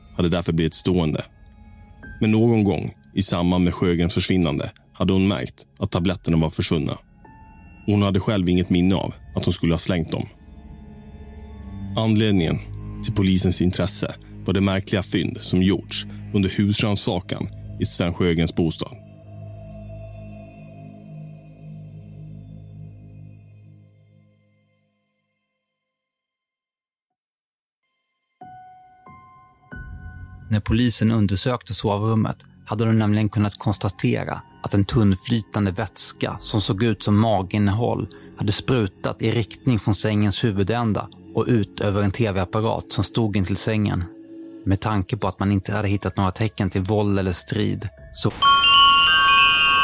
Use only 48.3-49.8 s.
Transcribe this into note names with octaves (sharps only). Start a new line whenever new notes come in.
C#6 F6 G7
F7
F#7
D#6 G6 F#7
D#7
E7
F7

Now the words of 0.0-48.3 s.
hade därför blivit stående. Men någon gång i samband med Sjögrens försvinnande hade hon märkt att tabletterna var försvunna. Hon hade själv inget minne av att hon skulle ha slängt dem. Anledningen till polisens intresse var det märkliga fynd som gjorts under husrannsakan i Sven Sjögrens bostad. När polisen undersökte sovrummet hade de nämligen kunnat konstatera att en tunnflytande vätska som såg ut som maginnehåll hade sprutat i riktning från sängens huvudända och ut över en tv-apparat som stod intill sängen. Med tanke på att man inte hade hittat några tecken till våld eller strid så